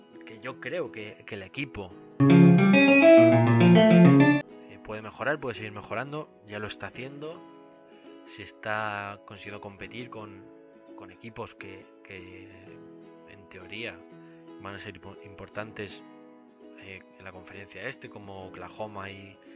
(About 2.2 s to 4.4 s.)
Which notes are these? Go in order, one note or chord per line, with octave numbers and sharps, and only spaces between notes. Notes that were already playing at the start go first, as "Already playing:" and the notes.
Already playing: C#3
F3
C#2
G3
C#4
C#4
E4
A#2
A#2
A#2
F3
A3
F3
C#3
D4